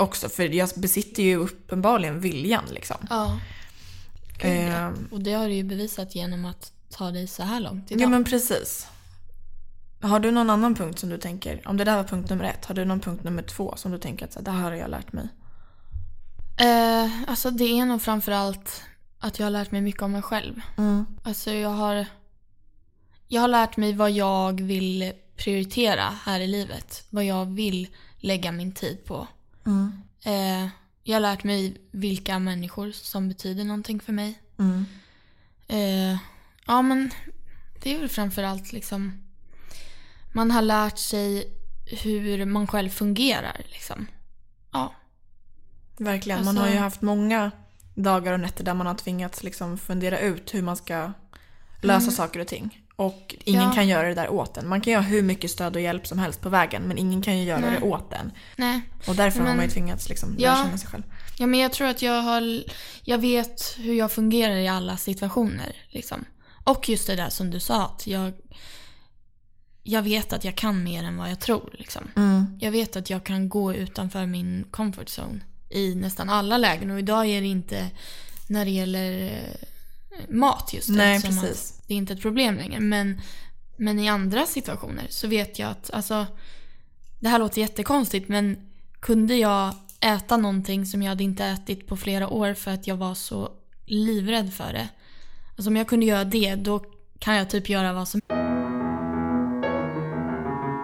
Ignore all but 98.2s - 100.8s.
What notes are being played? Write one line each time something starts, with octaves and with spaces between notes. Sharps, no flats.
E2 D#5
B2
B2
E2
E2
E2
B2
B2
E2 C#5
D#3
D#3
E2
D#2
C#3
C#3